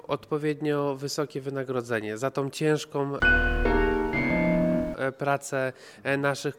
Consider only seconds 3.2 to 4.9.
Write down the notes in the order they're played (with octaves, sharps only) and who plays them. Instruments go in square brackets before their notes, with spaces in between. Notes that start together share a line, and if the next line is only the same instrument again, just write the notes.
[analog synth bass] D#1 [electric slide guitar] B3 F4 [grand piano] F#6 D#7
[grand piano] A#3 [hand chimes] D#4 G4 G#4 [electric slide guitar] A#4
[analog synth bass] C#3 [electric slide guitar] B3 D4 E4 [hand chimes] C7 C#7
[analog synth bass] F3 [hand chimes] D#5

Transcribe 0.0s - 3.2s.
odpowiednio wysokie wynagrodzenie za tą ciężką